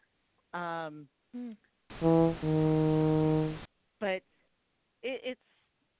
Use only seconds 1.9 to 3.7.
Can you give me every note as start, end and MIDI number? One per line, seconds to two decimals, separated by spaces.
2.03 2.28 52
2.44 3.53 51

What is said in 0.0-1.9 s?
Um, Mm.